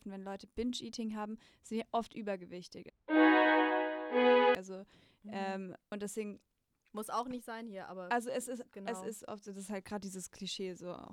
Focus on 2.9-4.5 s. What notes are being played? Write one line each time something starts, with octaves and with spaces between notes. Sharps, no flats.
D#4 F#4 B4 G#5
B3 G#4 B4